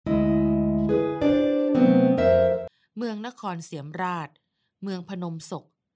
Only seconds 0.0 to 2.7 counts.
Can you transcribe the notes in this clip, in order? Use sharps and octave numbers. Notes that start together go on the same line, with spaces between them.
D2 G#3 E4 D#5
G#4 B4
D4 G4 C5 D5
C3 F#3 A3 B3 C4
F2 A#4 C5 E5